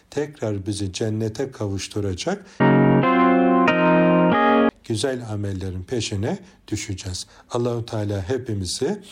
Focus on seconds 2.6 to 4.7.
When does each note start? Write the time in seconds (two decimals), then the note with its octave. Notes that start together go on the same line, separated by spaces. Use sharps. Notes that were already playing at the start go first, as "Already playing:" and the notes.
Already playing: C#3 F#3 A#3 D#4 A#4
3.03 F#3 C4 F4 C5
3.68 F3 C4 D#4 A#4 D#5
4.32 A#3 C#4 G#4 D#5